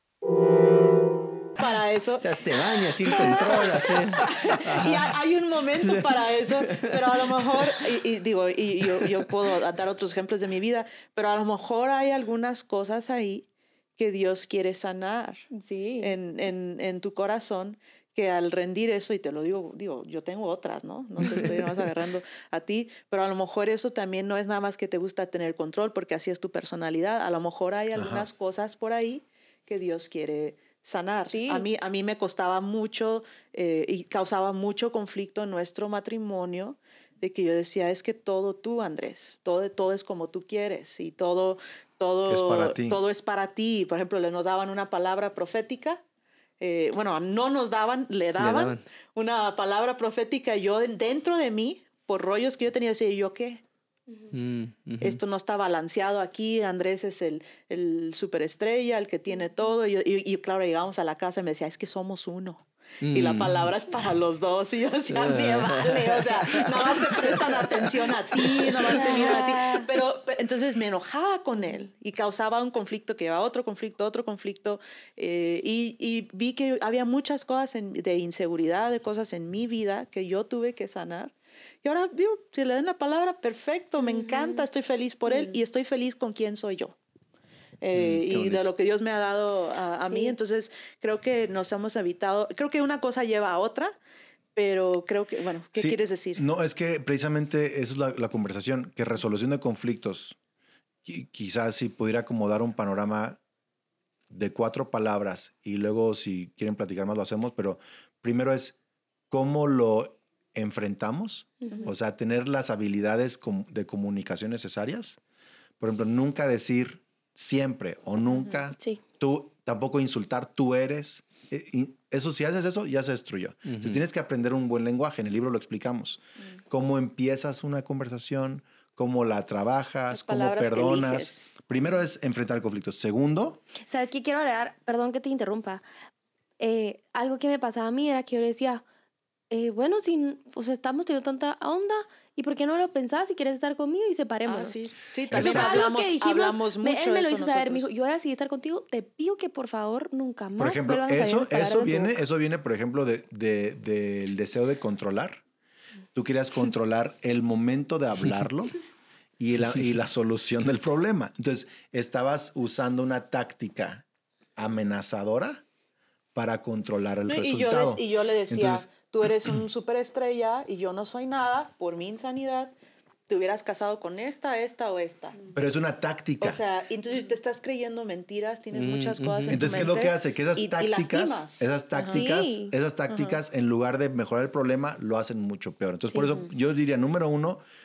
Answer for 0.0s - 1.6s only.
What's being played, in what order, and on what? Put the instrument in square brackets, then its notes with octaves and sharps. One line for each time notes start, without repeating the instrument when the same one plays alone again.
[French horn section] E3 F3 F#4 G4 A#4 B4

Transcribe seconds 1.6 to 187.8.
para eso. O sea, se baña sin control. así. y hay, hay un momento para eso, pero a lo mejor, y, y digo, y yo, yo puedo dar otros ejemplos de mi vida, pero a lo mejor hay algunas cosas ahí que Dios quiere sanar Sí. en, en, en tu corazón que al rendir eso, y te lo digo, digo, yo tengo otras, ¿no? No te estoy más agarrando a ti, pero a lo mejor eso también no es nada más que te gusta tener control, porque así es tu personalidad. A lo mejor hay algunas cosas por ahí que Dios quiere sanar. Sí. A, mí, a mí me costaba mucho eh, y causaba mucho conflicto en nuestro matrimonio de que yo decía, es que todo tú, Andrés, todo, todo es como tú quieres y todo, todo, Es para ti. todo es para ti. Por ejemplo, le nos daban una palabra profética. Eh, bueno, no nos daban, le daban, daban. una palabra profética. y Yo dentro de mí, por rollos que yo tenía, decía, ¿y yo qué? Mm. Esto no está balanceado aquí. Andrés es el, el superestrella, el que tiene todo. Y, y- y claro, llegamos a la casa y me decía, es que somos uno. Y la Mm. palabra es para los dos. Y yo decía, me vale. O sea, nada más te prestan atención a ti, nada más te miran a ti. Pero, pero entonces me enojaba con él y causaba un conflicto que llevaba a otro conflicto, otro conflicto. eh, y, y vi que había muchas cosas en- de inseguridad, de cosas en mi vida que yo tuve que sanar. Y ahora, digo, si le dan la palabra, perfecto, me encanta, estoy feliz por él y estoy feliz con quién soy yo. Eh, Mm, y de lo que Dios me ha dado a, a Sí. mí. Entonces, creo que nos hemos evitado. Creo que una cosa lleva a otra, pero creo que, bueno, ¿qué Sí, quieres decir? No, es que precisamente esa es la, la conversación, que resolución de conflictos, qui- quizás si pudiera acomodar un panorama de cuatro palabras y luego si quieren platicar más lo hacemos, pero primero es cómo lo enfrentamos, o sea, tener las habilidades de comunicación necesarias. Por ejemplo, nunca decir siempre o nunca, Sí. tú tampoco insultar, tú eres. Eh, Eso, si haces eso, ya se destruyó. Entonces tienes que aprender un buen lenguaje. En el libro lo explicamos. Cómo empiezas una conversación, cómo la trabajas, cómo perdonas. Primero es enfrentar el conflicto. Segundo, ¿Sabes qué quiero agregar? Perdón que te interrumpa. Eh, algo que me pasaba a mí era que yo decía, eh, bueno, si o sea, estamos teniendo tanta onda, ¿y por qué no lo pensás si quieres estar conmigo y separémonos? Ah, sí. Sí, también hablamos, que dijimos, hablamos me- mucho él me de lo hizo saber, me dijo, yo voy a decidir estar contigo, te pido que por favor nunca más por ejemplo, vuelvas a salir eso, eso, de viene, boca". eso viene, por ejemplo, de, de- del deseo de controlar. Tú querías controlar el momento de hablarlo y la, y la solución del problema. Entonces, estabas usando una táctica amenazadora para controlar el y, yo resultado. les- y yo le decía, Entonces, tú eres un superestrella y yo no soy nada por mi insanidad. Te hubieras casado con esta, esta o esta. pero es una táctica. O sea, entonces te estás creyendo mentiras, tienes muchas cosas. en tu Entonces, ¿qué es lo mente que hace? Que esas y- y tácticas, lastimas. esas tácticas, Sí. esas tácticas, en lugar de mejorar el problema, lo hacen mucho peor. Entonces, por eso yo diría, número uno,